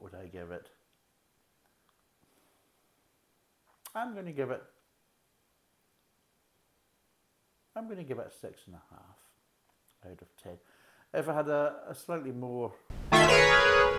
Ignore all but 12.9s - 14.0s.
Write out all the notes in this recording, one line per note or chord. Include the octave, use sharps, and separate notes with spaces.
D#3 A3 F4 E5 G#6 B6
G#4 A#4 B4 C#5